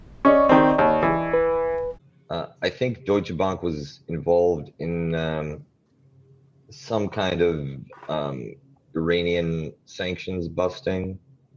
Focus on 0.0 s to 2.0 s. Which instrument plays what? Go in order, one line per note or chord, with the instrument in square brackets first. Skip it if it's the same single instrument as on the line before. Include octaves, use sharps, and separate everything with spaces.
[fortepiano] C#4 [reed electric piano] D5 D#5 C#6
[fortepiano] D#3 C4
D#2
E3
[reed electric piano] B4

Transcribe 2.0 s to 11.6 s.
Uh, I think Deutsche Bank was involved in um, some kind of um, Iranian sanctions busting.